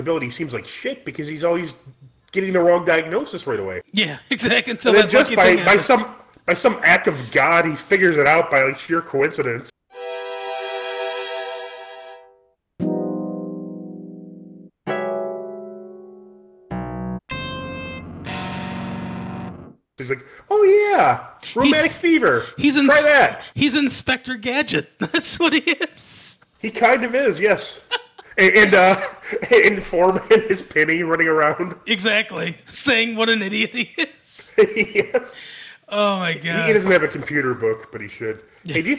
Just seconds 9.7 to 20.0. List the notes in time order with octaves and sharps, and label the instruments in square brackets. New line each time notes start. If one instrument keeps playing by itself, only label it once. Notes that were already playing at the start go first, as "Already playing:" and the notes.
[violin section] G4 B4 E5 G5 A#5 G#6
[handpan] F3 G3 B3 D#4
[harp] G#3 F#4 G4 B4 C#5 E5
B1
[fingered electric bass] F#1 E2 C#3 [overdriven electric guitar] C5
[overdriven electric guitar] A#2 F#3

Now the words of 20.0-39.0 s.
He's like, "Oh yeah, rheumatic fever. he's in, try that." He's Inspector Gadget. That's what he is. He kind of is, yes. and and, uh, and Foreman is Penny running around. Exactly. Saying what an idiot he is. yes. Oh my god. He doesn't have a computer book, but he should. Hey, do you